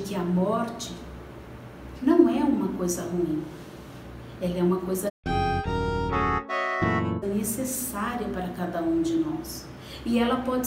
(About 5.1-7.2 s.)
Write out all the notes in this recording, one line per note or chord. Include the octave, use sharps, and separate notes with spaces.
F#1 F2 G#4 G5
D#1 F#2 A#4 A#5
A3 C#4 F#4 G#4 A4
F#4 C#5 D#5 E5
F#2 A#2 E3 A3 B5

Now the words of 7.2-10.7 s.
necessária para cada um de nós. E ela pode